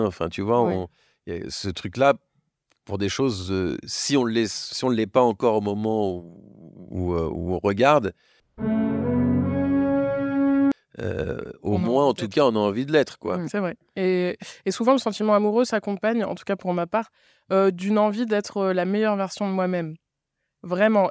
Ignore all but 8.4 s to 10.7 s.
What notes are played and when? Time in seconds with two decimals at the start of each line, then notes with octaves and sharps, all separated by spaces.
8.58 F#2 C#3 A3
9.01 B3
9.46 C#4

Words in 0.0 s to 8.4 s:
Enfin, tu vois, ce truc-là, pour des choses, euh, si on ne si on l'est pas encore au moment où, euh, on regarde,